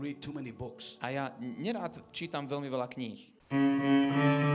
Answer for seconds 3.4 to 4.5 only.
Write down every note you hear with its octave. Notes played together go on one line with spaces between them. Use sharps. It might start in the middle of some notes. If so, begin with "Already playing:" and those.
C#3
C#3
D3